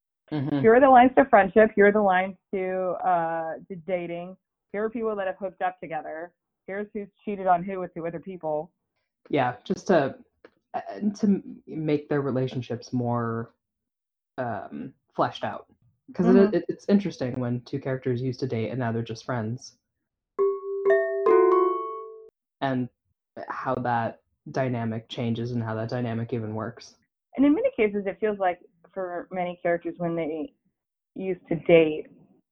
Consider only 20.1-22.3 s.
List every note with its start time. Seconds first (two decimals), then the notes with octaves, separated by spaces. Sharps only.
20.39 G4
20.86 G4 E5
21.26 F4 F#4 A4 C6
21.52 C#6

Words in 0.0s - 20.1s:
Mhm. here are the lines to friendship. Here are the lines to uh to dating. Here are people that have hooked up together. Here's who's cheated on who with two other people. Yeah. Just to uh, to make their relationships more um, fleshed out because Mhm. it, it's interesting when two characters used to date and now they're just friends,